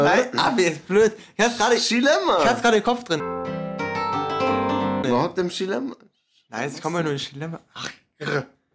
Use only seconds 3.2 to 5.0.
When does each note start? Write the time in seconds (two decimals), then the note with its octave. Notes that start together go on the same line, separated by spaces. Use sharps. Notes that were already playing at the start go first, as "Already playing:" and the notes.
Already playing: F2 G4 A4 C5
3.45 E3 G3
3.78 G2 A#4
3.95 A4
4.12 D3 G3 G4
4.29 E4
4.40 C4
4.46 G2 A#3
4.69 D4
4.80 D3 G3